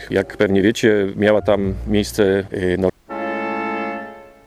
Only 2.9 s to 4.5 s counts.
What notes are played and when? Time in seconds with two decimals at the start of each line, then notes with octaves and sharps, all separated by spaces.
3.10 A2 G#3 C#4 F4 A4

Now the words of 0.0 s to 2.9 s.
Jak pewnie wiecie, miała tam miejsce y, no,